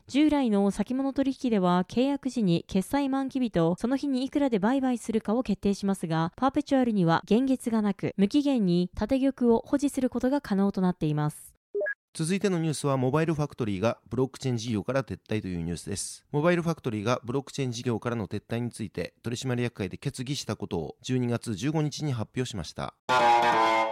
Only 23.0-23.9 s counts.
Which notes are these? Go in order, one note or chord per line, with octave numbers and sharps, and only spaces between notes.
B2
A#2
A#2
A2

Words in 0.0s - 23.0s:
従来の先物取引では契約時に決済満期日とその日にいくらで売買するかを決定しますが、パーペチュアルには現月がなく、無期限に縦玉を保持することが可能となっています。続いてのニュースは、モバイルファクトリーがブロックチェーン事業から撤退というニュースです。モバイルファクトリーがブロックチェーン事業からの撤退について、取締役会で決議したことを12月15日に発表しました。